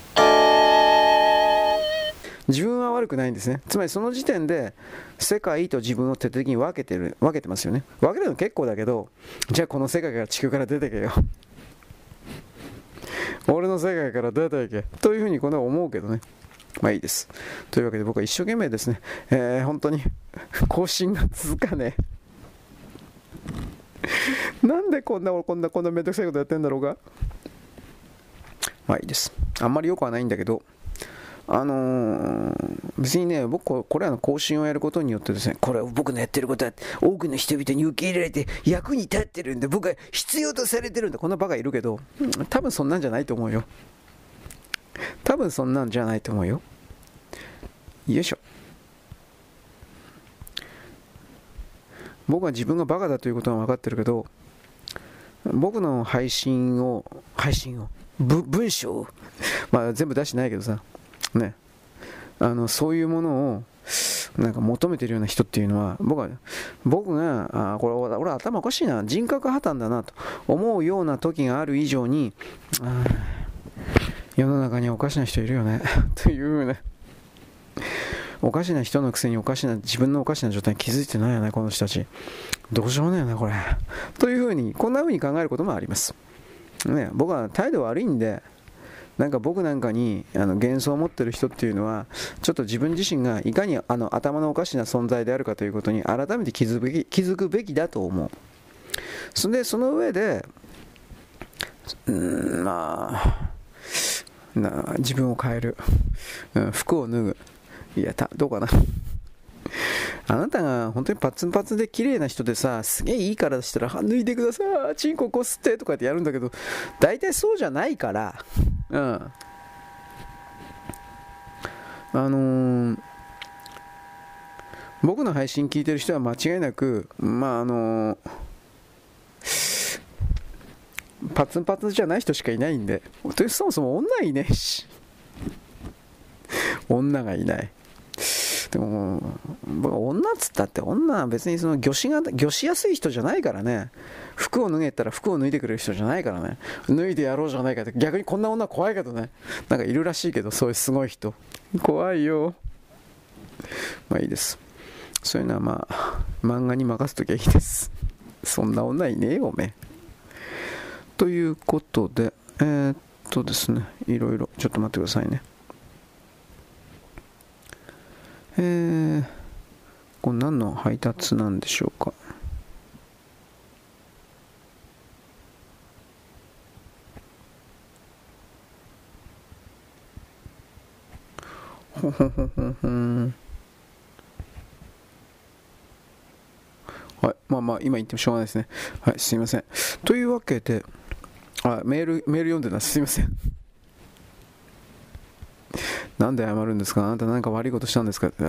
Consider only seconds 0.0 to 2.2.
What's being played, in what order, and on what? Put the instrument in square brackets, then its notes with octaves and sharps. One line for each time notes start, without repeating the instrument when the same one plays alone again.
[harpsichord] D2 D5 F5 [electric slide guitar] D#5 [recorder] G#5 [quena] A5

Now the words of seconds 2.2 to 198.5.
自分は悪くないんですね。つまりその時点で世界と自分を徹底的に分けてる、分けてますよね。分けるの結構だけど、じゃあこの世界から地球から出てけよ。俺の世界から出ていけ。というふうにこの思うけどね。まあいいです。というわけで僕は一生懸命ですね、えー、本当に更新が続かねえ。なんでこんな俺、こんな、こんなめんどくさいことやってんだろうが。まあいいです。あんまり良くはないんだけど、あのー、別にね、僕、これらの更新をやることによってですね、これは僕のやってることは多くの人々に受け入れられて役に立ってるんで、僕は必要とされてるんだ。こんなバカいるけど、多分そんなんじゃないと思うよ。多分そんなんじゃないと思うよ。よいしょ。僕は自分がバカだということは分かってるけど、僕の配信を、配信を、文章、まあ全部出してないけどさ、ね、あのそういうものをなんか求めてるような人っていうのは僕は僕があこれ俺頭おかしいな。人格破綻だなと思うような時がある以上に世の中におかしな人いるよね。というねおかしな人のくせにおかしな自分のおかしな状態に気づいてないよねこの人たち。どうしようもないよねこれ。というふうにこんなふうに考えることもあります。ね僕は態度悪いんでなんか僕なんかにあの幻想を持ってる人っていうのは、ちょっと自分自身がいかにあの頭のおかしな存在であるかということに改めて気づくべき気づくべきだと思う。そんで、その上で、うん、まあ、な自分を変える、うん、服を脱ぐ。いや、たどうかな。あなたが本当にパツンパツンで綺麗な人でさ、すげえいいからしたら、脱いでください、チンコこすってとかってやるんだけど、大体そうじゃないから、うん。あのー、僕の配信聞いてる人は間違いなく、まああの、パツンパツンじゃない人しかいないんで、そもそも女いねえし、女がいない。でも、僕女っつったって女は別にその魚しが、魚しやすい人じゃないからね。服を脱げたら服を脱いでくれる人じゃないからね。脱いでやろうじゃないかって。逆にこんな女怖いけどね。なんかいるらしいけど、そういうすごい人。怖いよ。まあいいです。そういうのはまあ、漫画に任せときゃいいです。そんな女いねえよ、おめえ。ということで、えー、っとですね、いろいろ、ちょっと待ってくださいね。えー、これ何の配達なんでしょうか？ほほほほほん。はい。まあまあ、今言ってもしょうがないですね。はい、すいません。というわけで、あ、メール、メール読んでたすいません。なんで謝るんですか？あなた何か悪いことしたんですか？